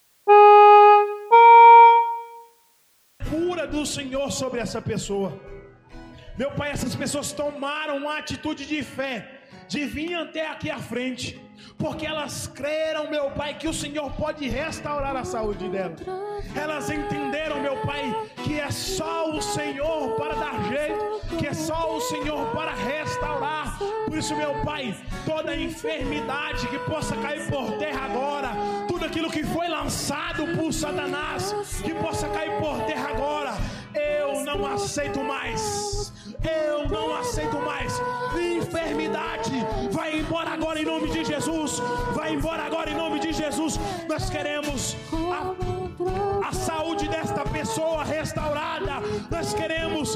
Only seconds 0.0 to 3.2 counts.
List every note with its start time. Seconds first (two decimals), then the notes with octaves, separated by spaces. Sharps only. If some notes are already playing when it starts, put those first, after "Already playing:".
0.29 G#4
1.32 A#4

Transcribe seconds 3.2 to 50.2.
cura do Senhor sobre essa pessoa. Meu Pai, essas pessoas tomaram uma atitude de fé, de vir até aqui à frente, porque elas creram, meu Pai, que o Senhor pode restaurar a saúde delas. Elas entenderam, meu Pai, que é só o Senhor para dar jeito, que é só o Senhor para restaurar. Por isso, meu Pai, toda enfermidade que possa cair por terra agora, tudo aquilo que foi lançado por Satanás, que possa cair por terra agora, eu não aceito mais. Eu não aceito mais. Enfermidade, vai embora agora em nome de Jesus. Vai embora agora em nome de Jesus. Nós queremos a, a saúde desta pessoa restaurada. Nós queremos